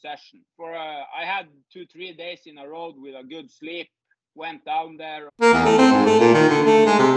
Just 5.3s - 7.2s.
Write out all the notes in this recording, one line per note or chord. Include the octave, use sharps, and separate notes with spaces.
A#3
E2
A3
C4
G#2
A3
A#2
D#3
D3
A3
G#3
C3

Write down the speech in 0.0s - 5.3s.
session. For uh, I had two, three days in a row with a good sleep. Went down there